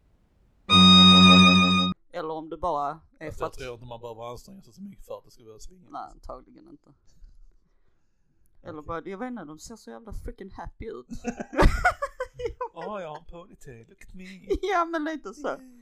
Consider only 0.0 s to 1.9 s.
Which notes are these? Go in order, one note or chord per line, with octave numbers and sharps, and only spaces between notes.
F#2 D#6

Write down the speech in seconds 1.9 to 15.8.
Eller om det bara är Fast för jag att, tror inte man behöver anstränga sig så mycket för att det ska börja svinga. nej antagligen inte. Eller Okej. bara, jag vet inte, de ser så jävla freaking happy ut. Ja, jag har en ponytail, look at me. ja men lite så.